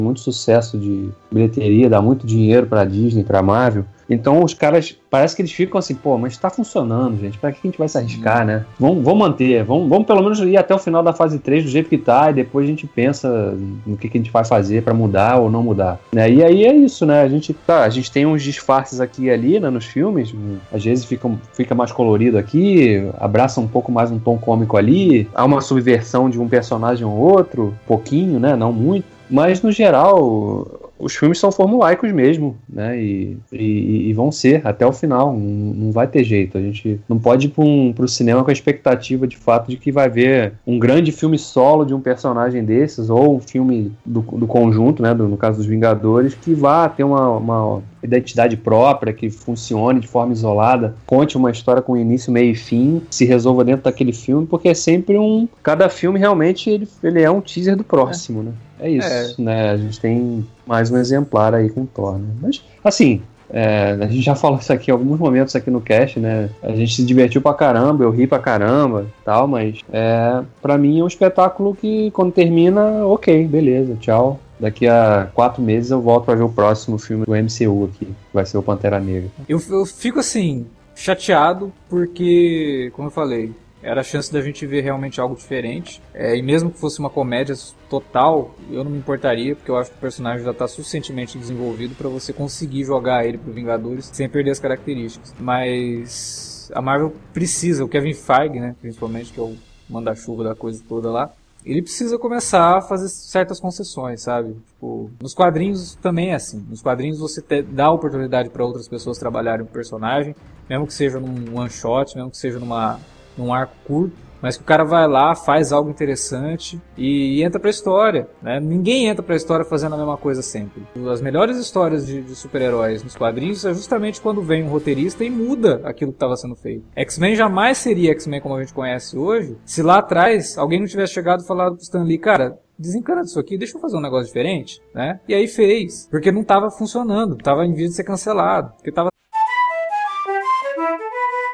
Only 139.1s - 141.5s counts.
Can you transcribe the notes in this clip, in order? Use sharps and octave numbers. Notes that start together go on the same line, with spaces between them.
A5
B5
E5
G#5
D6
G4
C6
C#5
E4
A4
B4
B4